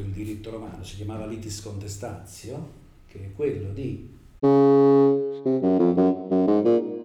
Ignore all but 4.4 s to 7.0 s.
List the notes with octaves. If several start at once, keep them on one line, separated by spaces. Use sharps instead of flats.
C#3
C3
F#2
F2
F#2
F#2
G#2
A#2